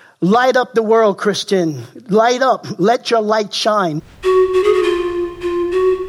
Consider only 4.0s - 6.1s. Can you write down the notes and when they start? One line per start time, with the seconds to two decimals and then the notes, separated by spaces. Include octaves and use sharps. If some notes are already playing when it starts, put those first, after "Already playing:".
4.24 F#4
4.53 F#4
4.64 G#4
4.74 F#4
4.83 F4
5.42 F4
5.72 F#4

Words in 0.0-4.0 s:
Light up the world, Christian. Light up. Let your light shine.